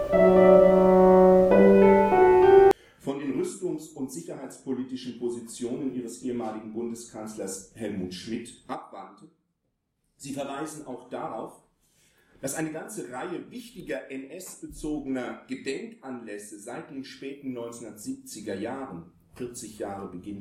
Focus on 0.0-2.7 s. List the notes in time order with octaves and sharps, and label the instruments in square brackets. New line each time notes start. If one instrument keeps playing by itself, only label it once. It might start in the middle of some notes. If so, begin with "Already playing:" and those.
Already playing: [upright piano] D5
[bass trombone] F#3 [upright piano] E5
[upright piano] D5
[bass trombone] F#3
[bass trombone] G3 [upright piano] B4
[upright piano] A4
F#4
G4